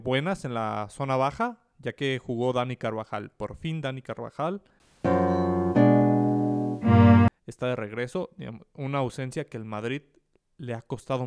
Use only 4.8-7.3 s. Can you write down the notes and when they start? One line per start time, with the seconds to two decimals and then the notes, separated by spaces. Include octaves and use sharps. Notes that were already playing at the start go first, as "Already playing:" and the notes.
5.04 F#2 F3
5.75 B2 G#3 D4
6.83 G2 A#2 A#3